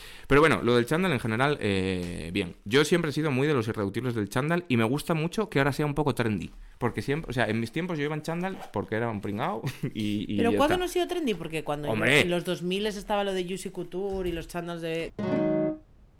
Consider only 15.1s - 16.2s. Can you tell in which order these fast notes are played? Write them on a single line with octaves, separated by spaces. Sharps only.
G#3 F#3 D#3 D4 D#4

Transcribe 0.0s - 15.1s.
Pero bueno, lo del chándal en general, eh, bien. Yo siempre he sido muy de los irreductibles del chándal y me gusta mucho que ahora sea un poco trendy. Porque siempre, o sea, en mis tiempos yo iba en chándal porque era un pringao y, y Pero ¿cuándo está. no ha sido trendy? Porque cuando Hombre. en los 2000 estaba lo de Juicy Couture y los chándals de...